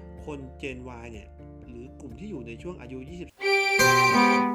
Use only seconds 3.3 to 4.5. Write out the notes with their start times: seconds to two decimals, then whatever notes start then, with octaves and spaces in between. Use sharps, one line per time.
3.42 G4 D7
3.79 B2 C5
4.13 G#3 B3